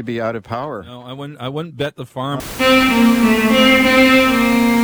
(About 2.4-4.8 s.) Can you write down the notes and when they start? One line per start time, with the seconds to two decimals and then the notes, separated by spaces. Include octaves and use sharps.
2.60 C4
2.91 A#3
3.22 A3
3.51 C4
3.82 C4
4.27 A#3